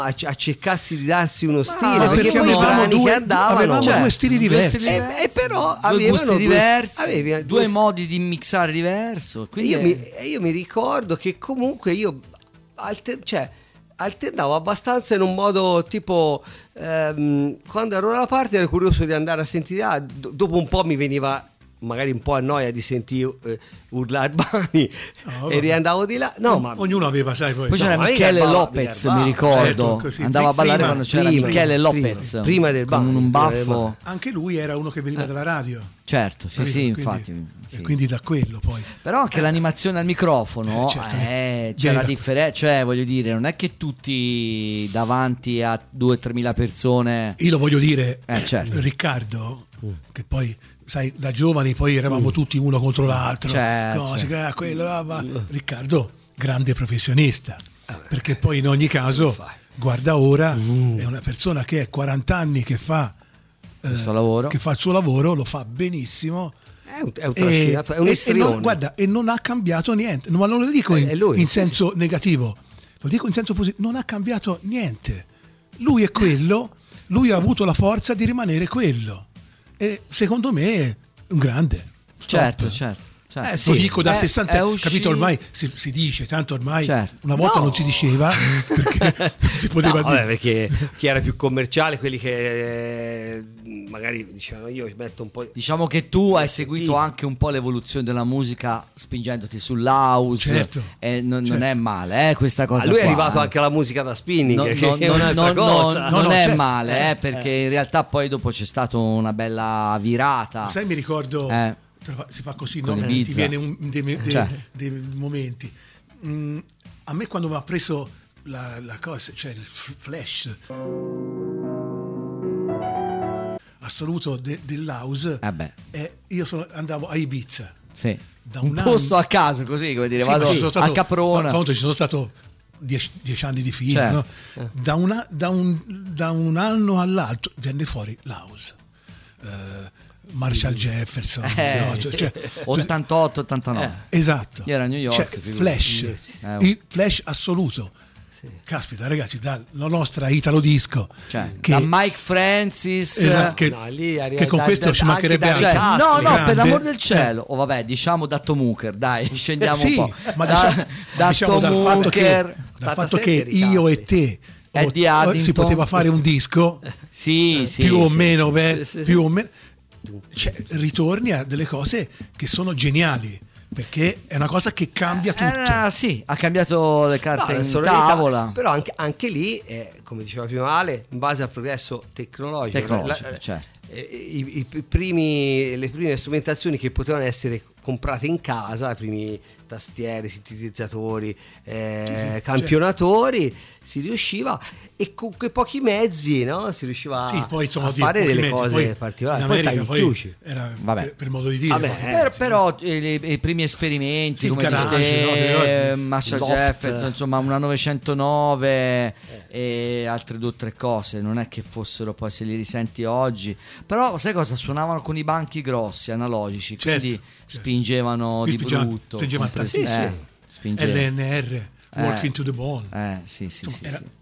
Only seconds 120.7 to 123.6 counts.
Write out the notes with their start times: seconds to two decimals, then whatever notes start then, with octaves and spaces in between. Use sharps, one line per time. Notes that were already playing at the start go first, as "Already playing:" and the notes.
Already playing: C3 C5
120.85 D#3 F#3
121.12 C3
121.37 D#3 F#3
121.63 C3 D#5
121.90 D#3 F#3
122.16 C3
122.42 D#3 F#3
122.69 A2 E5
122.82 F#5
122.95 F#3 G5
123.09 F#5
123.22 A2 E5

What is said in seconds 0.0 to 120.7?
a, a cercarsi di darsi uno stile perché, perché poi i avevamo brani due- che andavano avevamo cioè, due stili due diversi. stili E- e però due avevano gusti due- diversi, avevi due, due- modi di mixare diverso. Io è- mi, io mi ricordo che comunque io alter- cioè, alternavo abbastanza in un modo tipo ehm, quando ero dalla parte ero curioso di andare a sentire ah, do- dopo un po' mi veniva magari un po' a noia di sentire eh, urlare Bani No, e riandavo di là no ma Ognuno aveva, sai, poi. Poi No, c'era io Michele garbavo, Lopez, mi ricordo. Certo, così, Andava a ballare prima- quando c'era prima, Michele prima, Lopez. prima del con Bani, un prima del baffo. Bani. Anche lui era uno che veniva dalla radio. Certo, sì, sì, Quindi- infatti. E sì. quindi da quello poi. Però anche l'animazione al microfono, Eh, certo. eh, c'era Vera. differenza, cioè voglio dire, non è che tutti davanti a 2-3 mila persone... Io lo voglio dire, Eh, certo. Riccardo, che poi, sai, da giovani poi eravamo tutti uno contro l'altro. Certo, no, certo. si- ah, quello, ah, va. Riccardo, grande professionista, perché poi in ogni caso, guarda ora, è una persona che è 40 anni che fa, eh, Il suo lavoro. che fa il suo lavoro, lo fa benissimo. è un, è un trascinato è un e- e non, guarda, e non ha cambiato niente, ma non lo dico Eh, in, lui. in senso negativo, lo dico in senso positivo, non ha cambiato niente. Lui è quello, lui ha avuto la forza di rimanere quello. E secondo me è un grande. Stop. Certo, certo. Certo. Eh, sì. Lo dico da È- 60 è anni, uscito- capito? Ormai si, si dice, tanto ormai Certo. una volta No. non si diceva perché si poteva No, dire. vabbè, perché chi era più commerciale, quelli che eh, magari dicevano io metto un po'. Diciamo che tu hai seguito anche un po' l'evoluzione della musica spingendoti sull'house Certo, e non, non certo. è male eh, questa cosa. A lui è qua, arrivato eh. anche alla musica da spinning, No, che no, è un'altra cosa. no, No, non no, è certo. male, eh, Eh, perché in realtà poi dopo c'è stata una bella virata. Sai, mi ricordo, Eh. Si fa così, no? Ibiza. ti viene un- dei, dei- Cioè. dei momenti. Mm, a me quando mi ha preso la, la cosa, cioè il flash